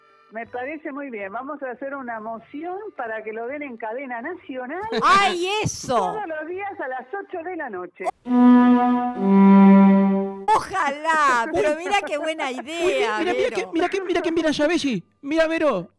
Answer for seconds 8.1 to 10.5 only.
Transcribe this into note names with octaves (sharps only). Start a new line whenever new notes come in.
B3
G3